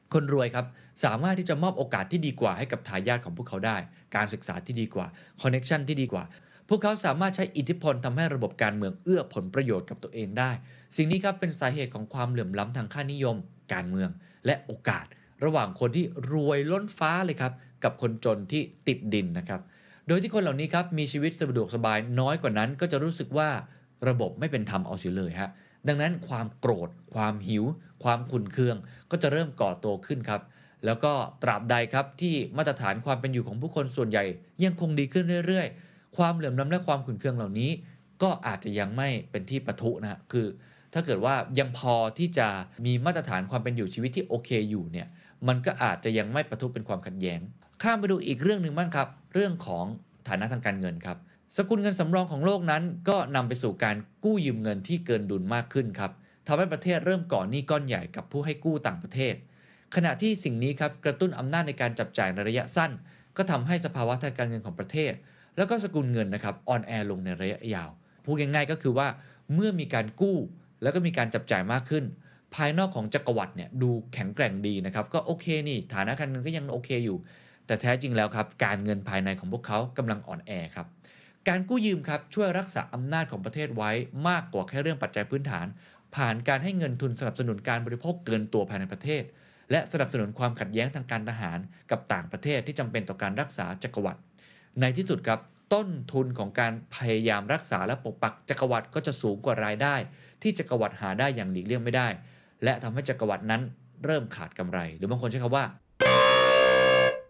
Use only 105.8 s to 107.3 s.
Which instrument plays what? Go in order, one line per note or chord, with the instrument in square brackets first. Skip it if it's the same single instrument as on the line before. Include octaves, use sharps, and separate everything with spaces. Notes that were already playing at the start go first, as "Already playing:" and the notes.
[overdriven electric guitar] C5 D5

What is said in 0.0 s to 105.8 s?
คนรวยครับสามารถที่จะมอบโอกาสที่ดีกว่าให้กับทายาทของพวกเขาได้การศึกษาที่ดีกว่าคอนเน็ชันที่ดีกว่าพวกเขาสามารถใช้อิทธิพลทำให้ระบบการเมืองเอื้อผลประโยชน์กับตัวเองได้สิ่งนี้ครับเป็นสาเหตุของความเหลื่อมล้ำทางค่านิยมการเมืองและโอกาสระหว่างคนที่รวยล้นฟ้าเลยครับกับคนจนที่ติดดินนะครับโดยที่คนเหล่านี้ครับมีชีวิตสะดวกสบายน้อยกว่านั้น ก็จะรู้สึกว่าระบบไม่เป็นธรรมเอาเสียเลยฮะดังนั้นความโกรธ ความหิวความขุนเคืองก็จะเริ่มก่อตัวขึ้นครับแล้วก็ตราบใดครับที่มาตรฐานความเป็นอยู่ของผู้คนส่วนใหญ่ยังคงดีขึ้นเรื่อยๆ ความเหลื่อมล้ำและความขุนเคืองเหล่านี้ก็อาจจะยังไม่เป็นที่ปะทุนะคือถ้าเกิดว่ายังพอที่จะมีมาตรฐานความเป็นอยู่ชีวิตที่โอเคอยู่เนี่ยมันก็อาจจะยังไม่ประทุเป็นความขัดแย้งข้ามไปดูอีกเรื่องหนึ่งบ้างครับ เรื่องของฐานะทางการเงินครับสกุลเงินสำรองของโลกนั้น ก็นำไปสู่การกู้ยืมเงินที่เกินดุลมากขึ้นครับทำให้ประเทศเริ่มก่อนหนี้ก้อนใหญ่กับผู้ให้กู้ต่างประเทศขณะที่สิ่งนี้ครับกระตุ้นอำนาจในการจับจ่ายในระยะสั้นก็ทำให้สภาวะทางการเงินของประเทศแล้วก็สกุลเงินนะครับอ่อนแอลงในระยะยาวพูดง่ายๆก็คือว่าเมื่อมีการกู้แล้วก็มีการจับจ่ายมากขึ้นภายนอกของจักรวรรดิเนี่ยดูแข็งแกร่งดีนะครับ ก็โอเคนี่ฐานะการเงินก็ยังโอเคอยู่แต่แท้จริงแล้วครับ การเงินภายในของพวกเขากำลังอ่อนแอครับการกู้ยืมครับช่วยรักษาอำนาจของประเทศไว้มากกว่าแค่เรื่องปัจจัยพื้นฐานผ่านการให้เงินทุนสนับสนุนการบริโภคเกินตัวภายในประเทศและสนับสนุนความขัดแย้งทางการทหารกับต่างประเทศที่จำเป็นต่อการรักษาจักรวรรดิในที่สุดครับต้นทุนของการพยายามรักษาและปกปักจักรวรรดิก็จะสูงกว่ารายได้ที่จักรวรรดิหาได้อย่างหลีกเลี่ยงไม่ได้และทำให้จักรวรรดินั้นเริ่มขาดกำไร หรือบางคนใช้คำว่า